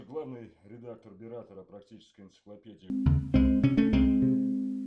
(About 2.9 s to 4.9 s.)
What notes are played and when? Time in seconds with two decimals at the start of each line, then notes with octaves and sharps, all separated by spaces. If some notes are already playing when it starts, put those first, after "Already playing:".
Already playing: G#3 C4
3.06 D#2 C#3
3.34 C2 G#3 C4
3.63 C3 C#4
3.77 A3 C#4
3.93 C2 G#3 C4
4.22 C3